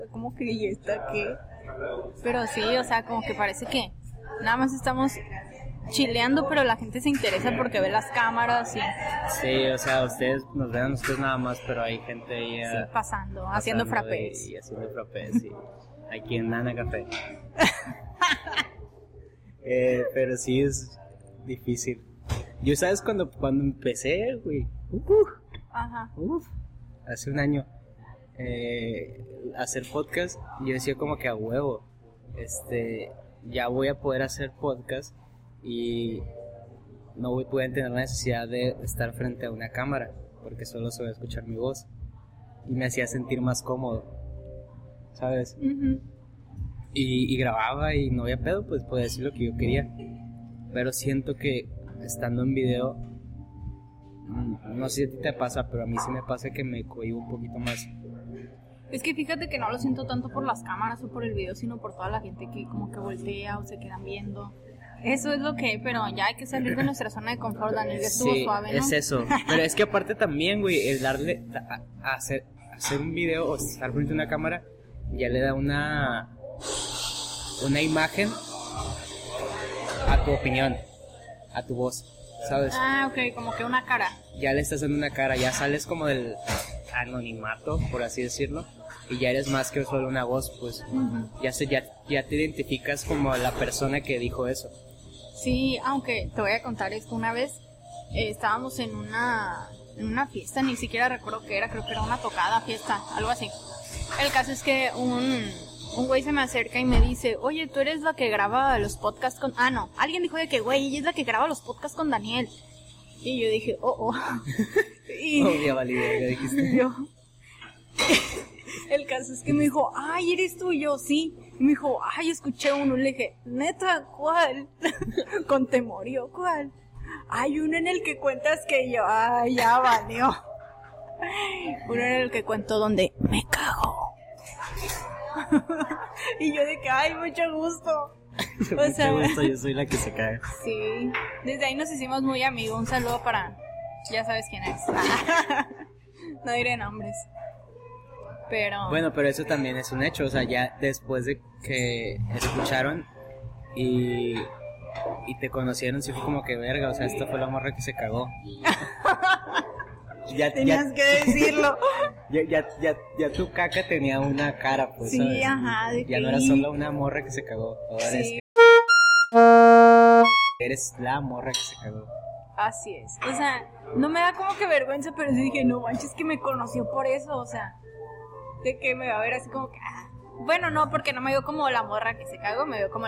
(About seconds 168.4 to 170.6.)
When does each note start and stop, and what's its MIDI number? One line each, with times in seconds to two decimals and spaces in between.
168.58 168.77 70
168.89 169.21 89
169.35 170.21 58
170.24 170.47 85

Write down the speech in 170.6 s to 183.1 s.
eres la morra que se cagó. Así es. O sea, no me da como que vergüenza, pero sí dije, no manches, que me conoció por eso. O sea, de que me va a ver así como que. ah. Bueno, no, porque no me veo como la morra que se cagó, me veo como